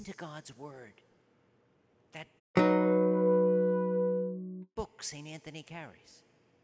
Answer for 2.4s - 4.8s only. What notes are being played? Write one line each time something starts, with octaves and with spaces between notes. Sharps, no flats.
F#3 D#4 B4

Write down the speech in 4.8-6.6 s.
book St. Anthony carries.